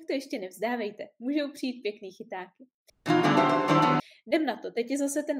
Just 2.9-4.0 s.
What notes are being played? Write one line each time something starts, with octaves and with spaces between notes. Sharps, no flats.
B2 E3 D#4 F4
D3 G3 A3 B3 D4 G#4
F#4 G4 C5 E5
C5
D#3 F#3 G3 D4 E4 C5
F#3 B3 F#4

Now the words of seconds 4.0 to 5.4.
Jdem na to. Teď je zase ten